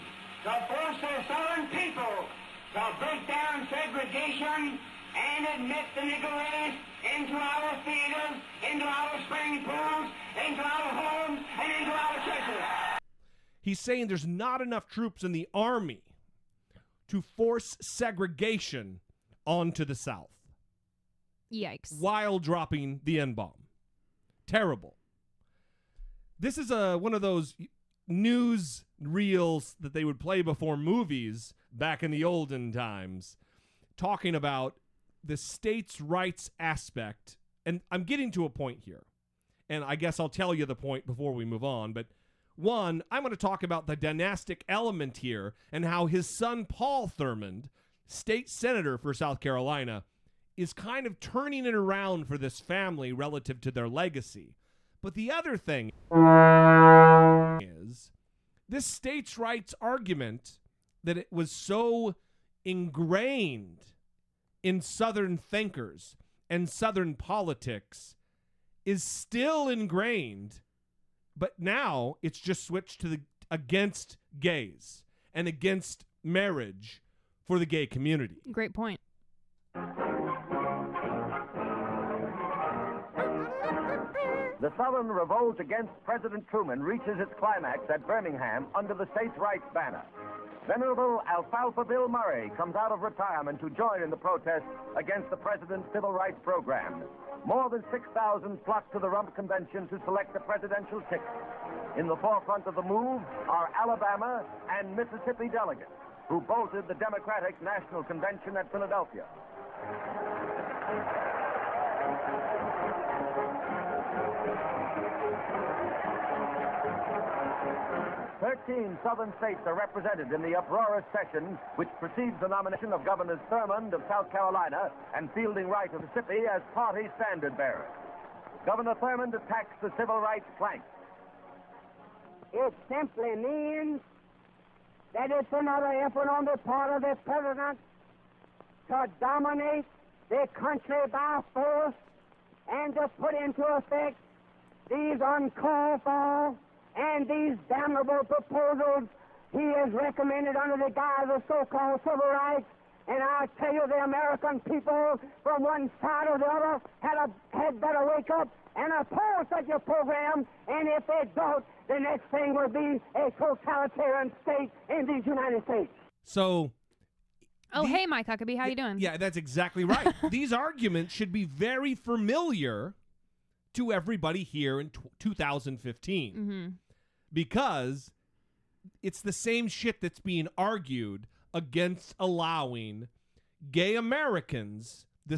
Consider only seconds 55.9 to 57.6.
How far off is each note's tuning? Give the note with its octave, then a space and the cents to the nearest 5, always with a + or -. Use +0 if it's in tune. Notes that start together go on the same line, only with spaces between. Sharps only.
E3 -30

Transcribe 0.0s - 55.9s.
to force the southern people to break down segregation and admit the Negro race into our theaters, into our swimming pools, into our homes, and into our churches. He's saying there's not enough troops in the army to force segregation onto the South Yikes. while dropping the N bomb. Terrible. This is a one of those news reels that they would play before movies back in the olden times, talking about the states' rights aspect. And I'm getting to a point here, and I guess I'll tell you the point before we move on. But one, I'm going to talk about the dynastic element here and how his son Paul Thurmond, state senator for South Carolina, is kind of turning it around for this family relative to their legacy. But the other thing